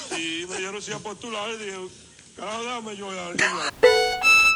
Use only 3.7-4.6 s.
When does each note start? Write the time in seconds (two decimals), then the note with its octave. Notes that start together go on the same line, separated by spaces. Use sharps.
3.83 A4 B4 F#5
4.23 E6